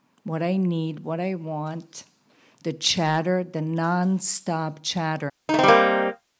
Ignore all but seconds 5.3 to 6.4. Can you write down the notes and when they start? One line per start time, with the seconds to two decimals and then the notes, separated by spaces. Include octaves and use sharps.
5.49 D#4
5.54 A3
5.59 C4
5.63 G3
5.68 A#3